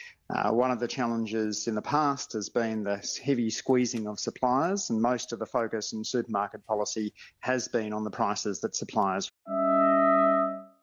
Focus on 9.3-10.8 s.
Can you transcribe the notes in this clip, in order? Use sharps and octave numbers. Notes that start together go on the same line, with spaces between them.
G3 C#4 D#5 E5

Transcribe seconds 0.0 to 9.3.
Uh, one of the challenges in the past has been the heavy squeezing of suppliers, and most of the focus in supermarket policy has been on the prices that suppliers